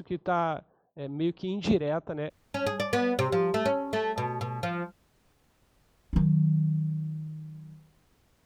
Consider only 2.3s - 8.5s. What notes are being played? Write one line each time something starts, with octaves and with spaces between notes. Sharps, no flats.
C#4
G#4
D5
B3
C3
F3
A3
C#4
A3
B2
B2
F3
D#3 F#3